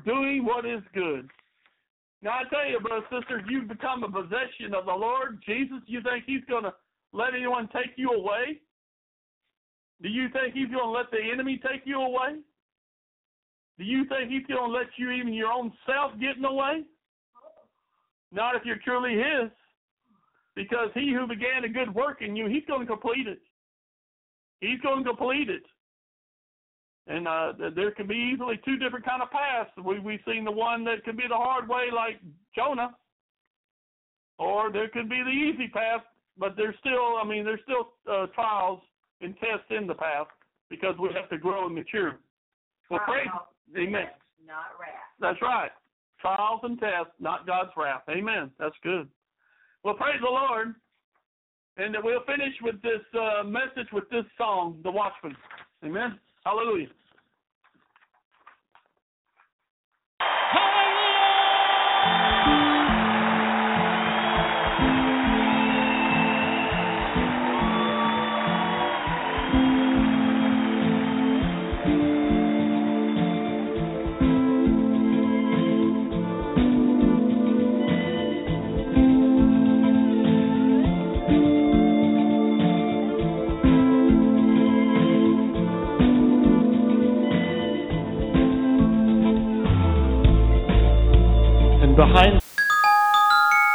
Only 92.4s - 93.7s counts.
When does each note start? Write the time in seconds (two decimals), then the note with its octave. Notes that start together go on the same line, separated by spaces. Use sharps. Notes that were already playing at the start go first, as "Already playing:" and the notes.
92.58 G#6
92.70 D#6
92.84 G#5
93.14 D#6
93.30 F6
93.52 C#7